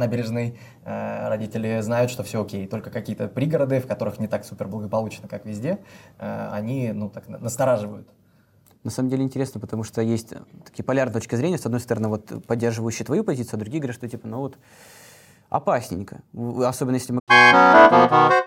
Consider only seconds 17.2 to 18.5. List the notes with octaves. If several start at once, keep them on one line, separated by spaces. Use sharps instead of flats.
B2 G#5 C6 C#6 G6
F#3 B3 C#4
A3 B3 D4 E4
B2 F3 A#3 B3
B2 D#3 B3
F#4 C5